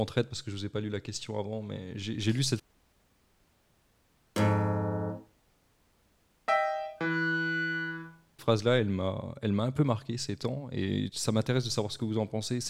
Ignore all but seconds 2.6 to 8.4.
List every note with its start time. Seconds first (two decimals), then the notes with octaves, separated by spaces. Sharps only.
4.36 F2 G#2
6.48 D#5 E5 G5
7.01 E3 F#6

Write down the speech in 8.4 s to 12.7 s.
phrase-là, elle m'a elle m'a un peu marqué ces temps et ça m'intéresse de savoir ce que vous en pensez.